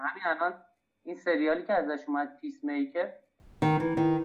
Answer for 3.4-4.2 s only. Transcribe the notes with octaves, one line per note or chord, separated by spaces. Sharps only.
D#3
E3
D#3